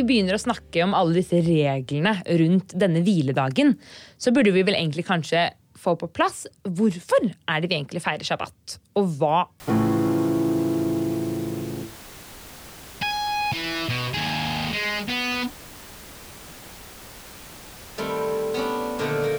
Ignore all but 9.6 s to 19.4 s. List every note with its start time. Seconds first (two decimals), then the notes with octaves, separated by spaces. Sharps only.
9.68 A2 C#3 E3 F3
13.03 G#5
13.53 E3
13.89 B2
14.14 D#2 G#4
14.73 G#3
15.08 B3
17.98 D#3 G3 A3 C4 E4
18.54 B3 C#4 D4
18.99 A#2 D3 D#3 F3 A3 D#4
19.22 A3 A#3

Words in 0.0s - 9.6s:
begynner å snakke om alle disse reglene rundt denne hviledagen, så burde vi vel egentlig kanskje få på plass hvorfor er det vi egentlig feirer shabbat, og hva